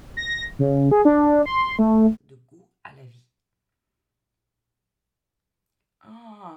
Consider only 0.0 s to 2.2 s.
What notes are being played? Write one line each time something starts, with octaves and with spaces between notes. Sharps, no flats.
A#6
C#3
G#4
D4
C6
A3